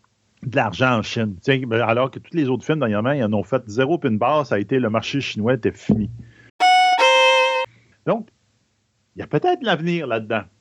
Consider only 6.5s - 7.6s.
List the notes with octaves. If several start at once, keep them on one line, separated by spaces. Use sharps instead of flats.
F#5
C5 A#5